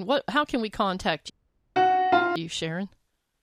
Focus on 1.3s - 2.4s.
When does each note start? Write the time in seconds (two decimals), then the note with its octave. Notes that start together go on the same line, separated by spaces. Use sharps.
1.76 F#4
2.12 F4